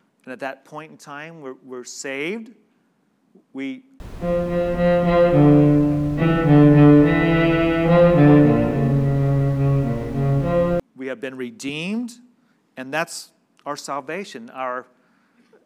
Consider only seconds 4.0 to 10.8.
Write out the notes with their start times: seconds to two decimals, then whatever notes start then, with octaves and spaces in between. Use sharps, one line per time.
4.21 F3
4.49 F3
4.77 F3
5.05 F3
5.34 D3
6.18 E3
6.46 D3
6.74 D3
7.03 E3
7.89 F3
8.16 D3
8.45 A#2
8.73 C#3
9.57 C#3
9.85 A#2
10.14 C#3
10.43 F3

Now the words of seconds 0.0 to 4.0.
And at that point in time, we're, we're saved. We,